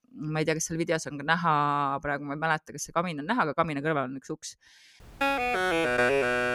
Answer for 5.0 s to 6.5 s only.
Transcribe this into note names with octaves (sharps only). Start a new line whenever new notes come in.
C#4
B3
F#3
E3
B2
B2
C#3
B2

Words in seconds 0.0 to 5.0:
ma ei tea, kas seal videos on ka näha, praegu ma ei mäleta, kas see kamin on näha, aga kamina kõrval on üks uks.